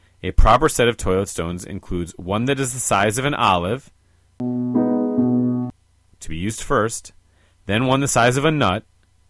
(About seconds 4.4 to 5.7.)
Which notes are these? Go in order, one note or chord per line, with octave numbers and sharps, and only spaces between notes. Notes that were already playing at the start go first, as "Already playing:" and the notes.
Already playing: B2
G#3 B3 D#4
B2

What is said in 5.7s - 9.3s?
to be used first, then one the size of a nut,